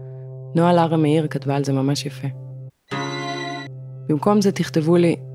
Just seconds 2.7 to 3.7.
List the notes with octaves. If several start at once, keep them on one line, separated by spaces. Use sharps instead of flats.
C#3 G#3 D4 F4 B6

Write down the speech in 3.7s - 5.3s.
במקום זה תכתבו לי,